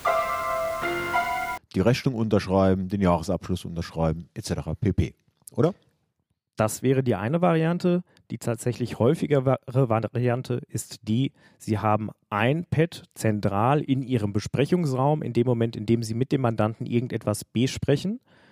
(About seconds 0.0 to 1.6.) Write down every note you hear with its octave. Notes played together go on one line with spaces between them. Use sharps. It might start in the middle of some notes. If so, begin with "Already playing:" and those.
C5 E5 F5 D6
F#1 F4 C7
F5 F#5 B5